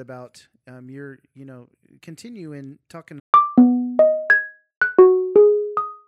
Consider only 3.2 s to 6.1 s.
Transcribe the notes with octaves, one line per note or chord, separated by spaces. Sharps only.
D6
B3
D#5
G#6
F#6
F#4
G#4
D#6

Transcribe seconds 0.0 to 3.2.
about um, your you know continue in talking